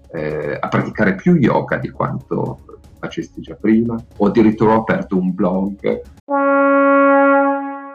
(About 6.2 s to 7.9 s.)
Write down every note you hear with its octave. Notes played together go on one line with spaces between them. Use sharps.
C#4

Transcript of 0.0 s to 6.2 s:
eh, a praticare più yoga di quanto facessi già prima. Ho addirittura aperto un blog